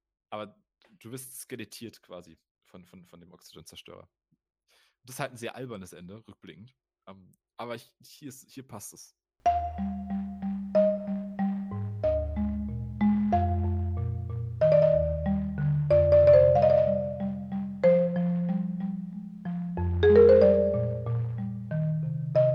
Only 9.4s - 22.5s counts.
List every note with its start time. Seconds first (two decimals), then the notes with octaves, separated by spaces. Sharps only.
9.46 D#2 F5
9.78 G3
10.10 G3
10.42 G3
10.75 G3 D#5
11.07 G3
11.39 G3
11.72 G#2
12.04 D2 D#5
12.36 G#3
12.69 A#2
13.01 G#3
13.32 F2 F5
13.65 F2
13.97 A#2
14.29 A#2
14.61 D#3 D#5
14.72 D5
14.82 D#5
14.94 D#2
15.26 G3
15.58 D3
15.91 F2 D5
16.12 D5
16.23 C3 D5
16.33 C5
16.55 G3 F5
16.62 D#5
16.70 D5
16.78 D#5
16.87 G3
17.20 G3
17.52 G3
17.84 F3 C5
18.16 F3
18.49 G3
18.81 G3
19.13 G#3
19.45 F3
19.77 F2
20.03 G#4
20.10 G#3
20.16 A#4
20.29 C5
20.42 G3 D5
20.74 A#2
21.06 A#2
21.38 G3
21.71 D#3
22.03 C3
22.35 C3 D#5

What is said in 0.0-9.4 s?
aber du wirst skelettiert quasi von, von, von dem Oxygen-Zerstörer. Das ist halt ein sehr albernes Ende, rückblickend. Ähm, aber ich, hier, ist, hier passt es,